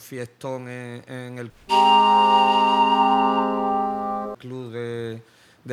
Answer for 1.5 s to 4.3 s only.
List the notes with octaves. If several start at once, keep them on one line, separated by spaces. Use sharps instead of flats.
G#3 C4 G4 A#5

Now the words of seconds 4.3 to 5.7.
club de, de